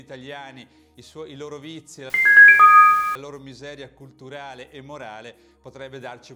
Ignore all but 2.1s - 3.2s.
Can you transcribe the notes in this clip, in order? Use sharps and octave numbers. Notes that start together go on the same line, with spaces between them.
C7
G#6
G#6
D7
D#6